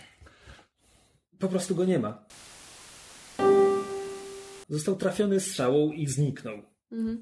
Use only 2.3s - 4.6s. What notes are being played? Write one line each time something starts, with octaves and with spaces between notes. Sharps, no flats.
G4